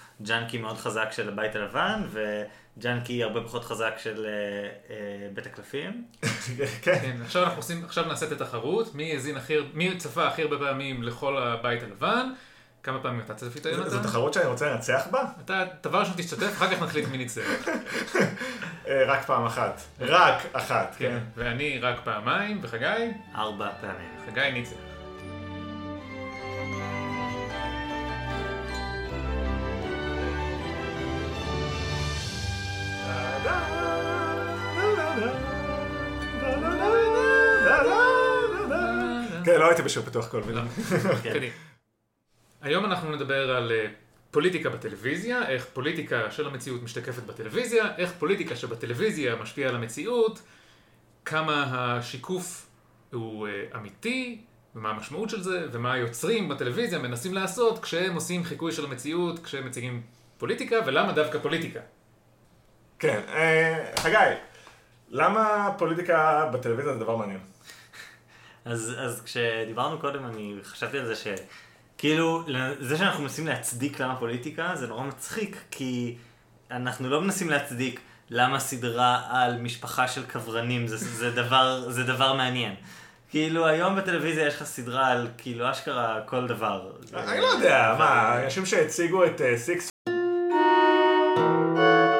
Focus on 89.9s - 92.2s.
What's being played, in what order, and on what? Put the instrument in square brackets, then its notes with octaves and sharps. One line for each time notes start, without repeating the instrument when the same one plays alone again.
[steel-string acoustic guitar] F4
[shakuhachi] D#4 [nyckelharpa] F#4 [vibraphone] A#5
[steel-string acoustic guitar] D#3 E3 [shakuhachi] A#4
[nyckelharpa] A4 F#5 [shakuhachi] C#5 [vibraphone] F5 C#6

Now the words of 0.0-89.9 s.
ג'אנקי מאוד חזק של הבית הלבן, וג'אנקי הרבה פחות חזק של אה, אה, בית הקלפים. כן. כן, עכשיו אנחנו עושים, עכשיו נעשה את התחרות, מי האזין הכי, מי צפה הכי הרבה פעמים לכל הבית הלבן, כמה פעמים אתה צפית זו- יונתן? זו תחרות שאני רוצה לנצח בה? אתה דבר ראשון תשתתף, אחר כך נחליט מי ניצח. רק פעם אחת. רק אחת, כן, כן. ואני רק פעמיים, וחגי? ארבע פעמים. חגי ניצח. לא הייתי בשיר פתוח כל מילה. כן. קדימה. היום אנחנו נדבר על אה, פוליטיקה בטלוויזיה, איך פוליטיקה של המציאות משתקפת בטלוויזיה, איך פוליטיקה שבטלוויזיה משפיעה על המציאות, כמה השיקוף הוא אה, אמיתי, ומה המשמעות של זה, ומה היוצרים בטלוויזיה מנסים לעשות כשהם עושים חיקוי של המציאות, כשהם מציגים פוליטיקה, ולמה דווקא פוליטיקה. כן, אה, חגי, למה פוליטיקה בטלוויזיה זה דבר מעניין? אז, אז כשדיברנו קודם, אני חשבתי על זה שכאילו, זה שאנחנו מנסים להצדיק למה פוליטיקה, זה נורא מצחיק, כי אנחנו לא מנסים להצדיק למה סדרה על משפחה של קברנים, זה, זה, דבר, זה דבר מעניין. כאילו, היום בטלוויזיה יש לך סדרה על כאילו אשכרה כל דבר. אני לא יודע, מה, אנשים שהציגו את סיקס